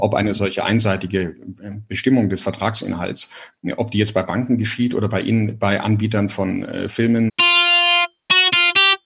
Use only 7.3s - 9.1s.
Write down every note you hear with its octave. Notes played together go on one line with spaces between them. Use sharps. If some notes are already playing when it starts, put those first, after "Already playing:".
F4
F#4
F4
G4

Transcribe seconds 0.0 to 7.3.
ob eine solche einseitige äh, Bestimmung des Vertragsinhalts, ob die jetzt bei Banken geschieht oder bei Ihnen, bei bei Anbietern von äh, Filmen,